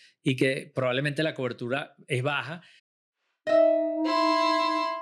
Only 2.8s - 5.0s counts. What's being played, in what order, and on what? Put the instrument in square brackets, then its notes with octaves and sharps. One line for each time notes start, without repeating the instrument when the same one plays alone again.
[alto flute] D#4 [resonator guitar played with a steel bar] D#5 E5
[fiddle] E4 C6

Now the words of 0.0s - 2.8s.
y que probablemente la cobertura es baja.